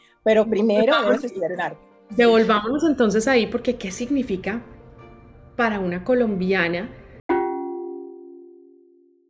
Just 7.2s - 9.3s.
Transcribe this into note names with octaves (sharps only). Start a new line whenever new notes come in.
C#4 F4 G4 F#5